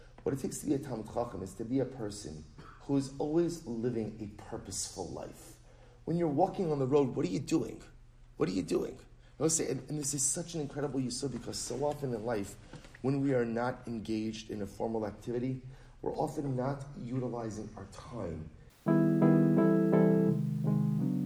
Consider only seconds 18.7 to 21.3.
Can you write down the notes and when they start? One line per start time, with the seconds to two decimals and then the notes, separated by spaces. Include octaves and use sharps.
18.86 D#3 G3 B3 E4 G#4
19.21 D#3 G3 B3 E4 G#4
19.57 E3 G3 C4 E4 A4
19.92 E3 G3 C4 E4 A4
20.28 C3 D#3 G#3
20.64 C3 D#3 G#3
20.99 C#3 F#3 B3 D4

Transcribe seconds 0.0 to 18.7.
What it takes to be a Talmid Chacham is to be a person who is always living a purposeful life. When you're walking on the road, what are you doing? What are you doing? Say, and, and, this is such an incredible yisod because so often in life, when we are not engaged in a formal activity, we're often not utilizing our time